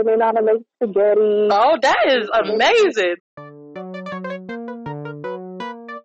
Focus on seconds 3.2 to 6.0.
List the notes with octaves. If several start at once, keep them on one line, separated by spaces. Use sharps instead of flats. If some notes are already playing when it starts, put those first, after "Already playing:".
D3 D5
F#3 D5
D5
D5
F#3 C#5
C5
C#5
A#3 C5
B4
D3 A#4
A#4
F#3 B4
A#3 B4
D5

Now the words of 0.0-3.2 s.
They know how to make spaghetti. Oh, that is amazing!